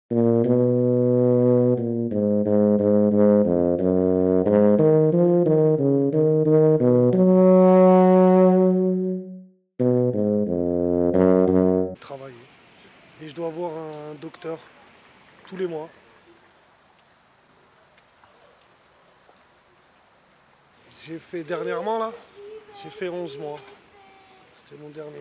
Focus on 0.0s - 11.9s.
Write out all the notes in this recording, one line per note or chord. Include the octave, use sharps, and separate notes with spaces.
A#2
B2
A#2
G#2
G#2
G#2
G#2
F2
F#2
G#2
D#3
F3
D#3
C#3
D#3
D#3
B2
F#3
B2
G#2
F2
F#2
F#2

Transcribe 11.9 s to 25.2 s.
travailler. Et je dois voir un docteur tous les mois. J'ai fait dernièrement là, j'ai fait 11 mois. C'était mon dernier